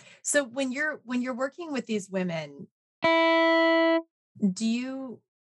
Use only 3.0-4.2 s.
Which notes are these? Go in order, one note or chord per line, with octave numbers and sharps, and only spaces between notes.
E4